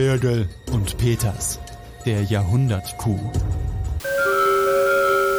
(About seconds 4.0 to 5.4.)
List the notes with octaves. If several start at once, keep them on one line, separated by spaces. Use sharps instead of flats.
C#5 G6
F6
G4 D6
E6
G4
C#5
C#5 F6
E6
G4 F6